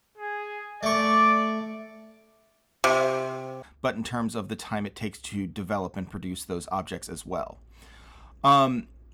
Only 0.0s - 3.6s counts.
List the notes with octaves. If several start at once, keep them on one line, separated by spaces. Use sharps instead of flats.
G#4
A3 D5 C#6
C3